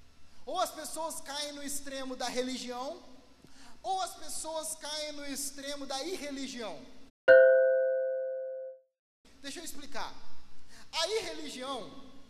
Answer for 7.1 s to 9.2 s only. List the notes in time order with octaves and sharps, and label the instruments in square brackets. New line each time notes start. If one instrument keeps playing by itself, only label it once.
[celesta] C5 E5 F#6 G6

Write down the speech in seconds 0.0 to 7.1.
Ou as pessoas caem no extremo da religião, ou as pessoas caem no extremo da irreligião.